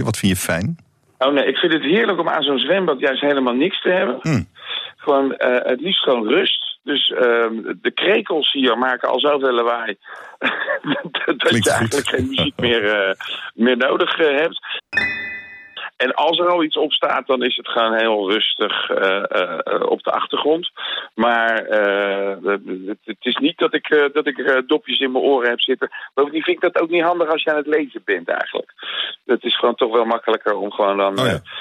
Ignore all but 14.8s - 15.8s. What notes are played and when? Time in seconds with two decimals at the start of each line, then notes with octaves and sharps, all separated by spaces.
14.93 D#7
14.97 A6
15.01 B6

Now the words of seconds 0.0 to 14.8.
Wat vind je fijn? Oh nee, ik vind het heerlijk om aan zo'n zwembad juist helemaal niks te hebben. Hmm. Gewoon het liefst gewoon rust. Dus ehm, de krekels hier maken al zoveel lawaai. dat je eigenlijk geen muziek meer, uh, meer nodig uh, hebt.